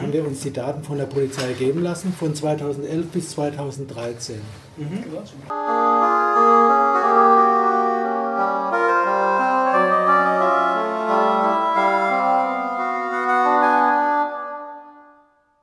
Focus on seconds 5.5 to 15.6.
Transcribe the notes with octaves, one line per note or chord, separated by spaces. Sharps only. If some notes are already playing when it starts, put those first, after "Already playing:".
Already playing: D4 G#4
A#3
F4
A#3
C#4
F#4
A#3 G4
F#4
A#3
C#4
G3
F4 A#4
C5
G3
C4
C#5
F#3 D5
D#5
C#4 D5
D#5
F4 E5
A3
G3
E4
G3 F5
C4
B3
F#4
B3 F#5
F#5
D4
G#5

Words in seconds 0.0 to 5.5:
haben wir uns die Daten von der Polizei geben lassen von 2011 bis 2013